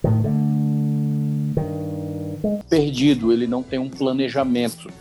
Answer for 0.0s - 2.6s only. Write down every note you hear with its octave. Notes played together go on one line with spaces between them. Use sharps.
A2 D#3
D3 A3
G2 D#3
G#3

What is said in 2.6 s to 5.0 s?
perdido, ele não tem um planejamento.